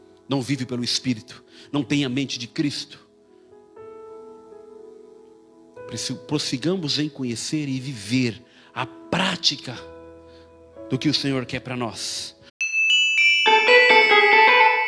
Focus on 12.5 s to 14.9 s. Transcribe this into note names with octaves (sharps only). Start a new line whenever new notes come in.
E7
F#7
D7
A4
B4 B6
A4 C#7
G#4
A4
B4
A4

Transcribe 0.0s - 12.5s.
não vive pelo Espírito, não tem a mente de Cristo. Prossigamos em conhecer e viver a prática do que o Senhor quer para nós.